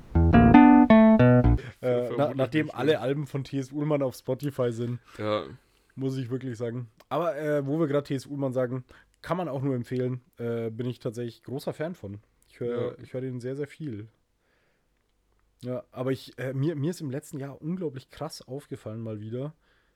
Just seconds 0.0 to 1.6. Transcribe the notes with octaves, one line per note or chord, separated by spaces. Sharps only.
E2
D1 A1 A#3
B3 D4
A3
B2
A#1